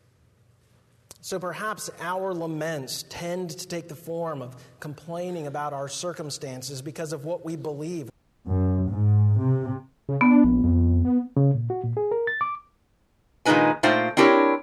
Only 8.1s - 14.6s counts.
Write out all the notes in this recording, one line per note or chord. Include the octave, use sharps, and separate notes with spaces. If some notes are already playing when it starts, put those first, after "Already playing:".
F#2
G#2
C3
C#3
B3 D4
A#1
F2
B3
C#3
A#2
F#4
A#2
G#4
A#4
A6
D6
A#2 D#3 G#3 D#4 B4 G#5
A#2 A3 D#4 F4 C5 G5
C4 D4 E4 G4 A#4 C#5